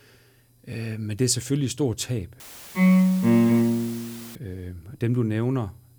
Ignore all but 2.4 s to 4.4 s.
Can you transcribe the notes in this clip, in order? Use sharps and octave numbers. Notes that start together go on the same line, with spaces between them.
F#3
A#2